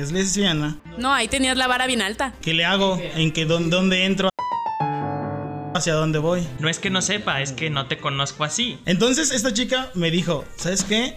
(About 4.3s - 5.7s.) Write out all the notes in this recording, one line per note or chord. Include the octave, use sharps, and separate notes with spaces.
B5
A#5
A5
D3 G#5
G#1
G#1
G#1